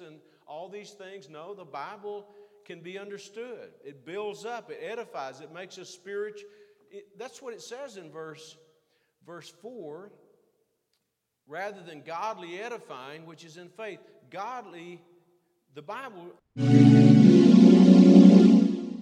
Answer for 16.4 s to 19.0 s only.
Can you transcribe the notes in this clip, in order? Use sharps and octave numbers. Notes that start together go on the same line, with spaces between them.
B2 D3 A3 C#4 F#5
F#3 G3 A3 B3 C#4 F4